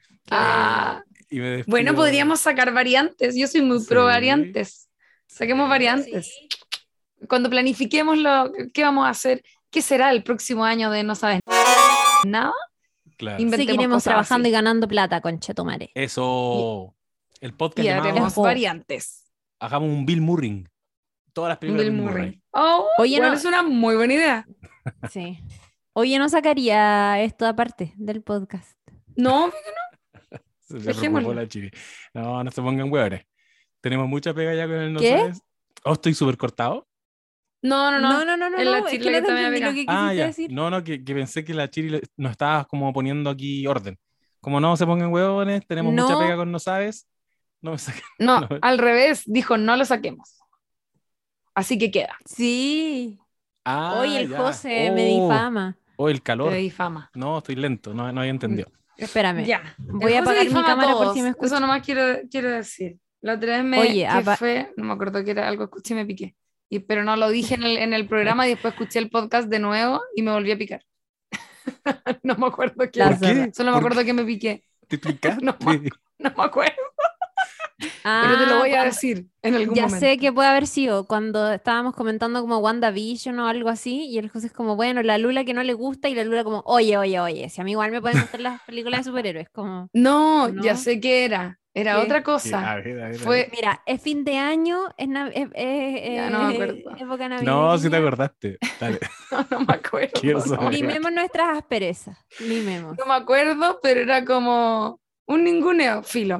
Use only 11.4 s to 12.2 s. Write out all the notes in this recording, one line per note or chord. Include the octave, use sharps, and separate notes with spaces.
A#3 F#4 C#5
B3 C4 B4
C#5 D6
G#5
D6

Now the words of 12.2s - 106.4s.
Nada? Claro. Seguiremos trabajando y ganando plata con Chetumare. Eso. el podcast. Y haremos variantes. Hagamos un Bill Murray. Todas las películas de Bill Murray. Oh, Oye, no. es una muy buena idea. Sí. Oye, no sacaría esto aparte del podcast. No, no. Se. La no, no se pongan hueones. Tenemos mucha pega ya con el no ¿Qué? sabes. ¿Oh, estoy súper cortado? No, no, no. No, no, no, no. En la es que no te lo que ah, ya. decir. No, no, que, que, pensé que la Chiri nos estaba como poniendo aquí orden. Como no se pongan hueones, tenemos mucha pega con no sabes. No me saquen. No, al revés, dijo no lo saquemos. Así que queda. Sí. Ah, Hoy el José me oh. difama. Hoy el calor. Me difama. No, estoy lento, no, no había entendido. Espérame. Ya. Voy a apagar mi cámara por si me escucho. Eso nomás quiero, quiero decir. La otra vez me Oye, fue, no me acuerdo que era algo, escuché y me piqué. Y, pero no lo dije en el, en el programa y después escuché el podcast de nuevo y me volví a picar. no me acuerdo qué. qué? Solo me acuerdo que me piqué. ¿Te picaste? no, no me acuerdo. Pero te lo voy a ah, decir en algún ya momento. sé que puede haber sido cuando estábamos comentando como WandaVision o algo así, y el José es como, bueno, la Lula que no le gusta, y la Lula como, oye, oye, oye, si a mí igual me pueden gustar las películas de superhéroes, como... No, ya sé que era. Era otra cosa. Fue... Mira, es fin de año, es, ya, no me acuerdo. época navideña. No, si te acordaste. Dale. no, no me acuerdo. Limemos nuestras asperezas. Limemos. No me acuerdo, pero era como un ninguneo, filo.